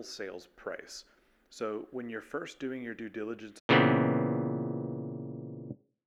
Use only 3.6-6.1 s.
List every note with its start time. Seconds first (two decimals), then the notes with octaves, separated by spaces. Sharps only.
3.69 A#2 C#3 E3 B3 C4